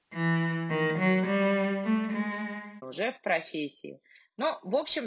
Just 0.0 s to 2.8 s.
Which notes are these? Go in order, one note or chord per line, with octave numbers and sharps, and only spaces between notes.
E3
D#3
F#3
G3
A3
G#3